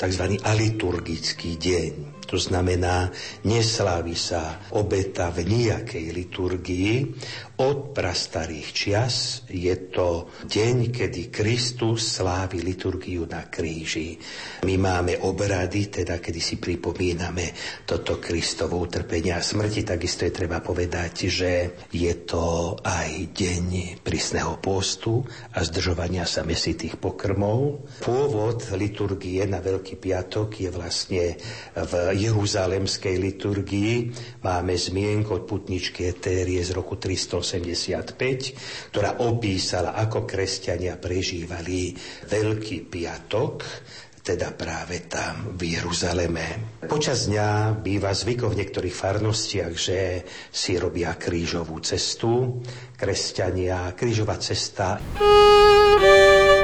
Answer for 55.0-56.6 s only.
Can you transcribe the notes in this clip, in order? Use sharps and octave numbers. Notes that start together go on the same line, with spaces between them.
G#4
G4 D5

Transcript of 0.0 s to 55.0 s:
tzv. aliturgický deň. To znamená, neslávi sa obeta v nejakej liturgii. Od prastarých čias je to deň, kedy Kristus slávi liturgiu na kríži. My máme obrady, teda kedy si pripomíname toto Kristovo utrpenie a smrti. Takisto je treba povedať, že je to aj deň prísneho postu a zdržovania sa mesitých pokrmov. Pôvod liturgie na Veľký piatok je vlastne v jeruzalemskej liturgii máme zmienku od putničky Etérie z roku 385, ktorá opísala, ako kresťania prežívali Veľký piatok, teda práve tam v Jeruzaleme. Počas dňa býva zvykov v niektorých farnostiach, že si robia krížovú cestu. Kresťania, krížová cesta